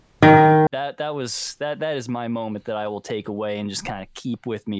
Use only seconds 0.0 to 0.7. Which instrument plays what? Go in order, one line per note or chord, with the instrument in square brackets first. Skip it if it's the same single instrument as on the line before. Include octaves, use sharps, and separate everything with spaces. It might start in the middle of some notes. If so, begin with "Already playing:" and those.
[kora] D#3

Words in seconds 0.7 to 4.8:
That that was that that is my moment that I will take away and just kind of keep with me